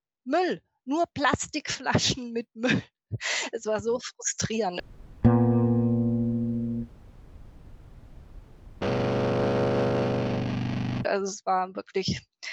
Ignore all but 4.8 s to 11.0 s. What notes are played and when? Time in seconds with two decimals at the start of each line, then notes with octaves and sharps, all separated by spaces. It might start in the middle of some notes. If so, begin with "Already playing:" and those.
5.25 A#2 B3
8.82 C#2 G2 B2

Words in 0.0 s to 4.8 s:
Müll, nur Plastikflaschen mit Müll. Es war so frustrierend.